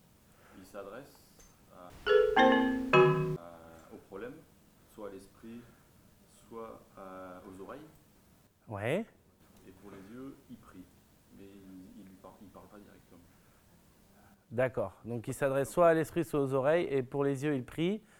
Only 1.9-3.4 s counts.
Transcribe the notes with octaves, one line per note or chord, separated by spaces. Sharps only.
G#4 A4 B4
A#3 C4 E4 A#4 C5
C4
D3 D#3 F#3 F#4 G#5 B5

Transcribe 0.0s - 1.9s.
il s'adresse